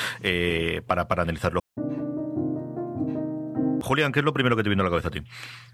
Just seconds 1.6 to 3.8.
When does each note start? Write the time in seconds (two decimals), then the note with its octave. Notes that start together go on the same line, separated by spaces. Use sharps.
1.77 C3 D#3 D4
1.97 D4
2.17 D#4
2.36 C3 D#3 F4
2.56 D#4
2.76 F4
2.95 C3 D#3
3.15 D#4
3.55 C3 D#3 C4